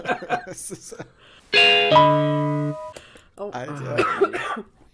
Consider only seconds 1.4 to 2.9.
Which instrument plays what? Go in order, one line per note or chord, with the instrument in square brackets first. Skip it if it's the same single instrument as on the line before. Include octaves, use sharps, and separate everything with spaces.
[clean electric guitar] G#4 B4 F5
[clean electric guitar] D3 [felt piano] D#5 B5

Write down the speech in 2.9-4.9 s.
Oh. Alter.